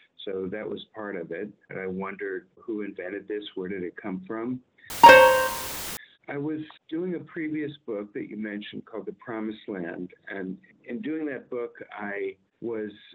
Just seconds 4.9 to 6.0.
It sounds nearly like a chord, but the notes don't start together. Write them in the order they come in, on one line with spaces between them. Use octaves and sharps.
A#5 C#5 C5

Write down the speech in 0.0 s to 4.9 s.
So that was part of it. And I wondered who invented this, where did it come from?